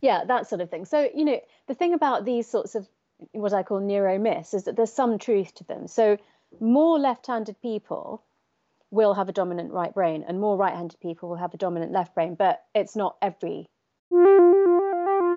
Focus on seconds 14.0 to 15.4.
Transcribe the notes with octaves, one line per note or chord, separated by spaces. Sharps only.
F4
G4
F4
G4
F4
G4
F4
G4
F4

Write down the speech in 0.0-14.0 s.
Yeah that sort of thing. So you know the thing about these sorts of what i call neuro myths is that there's some truth to them. So more left-handed people will have a dominant right brain and more right-handed people will have a dominant left brain but it's not every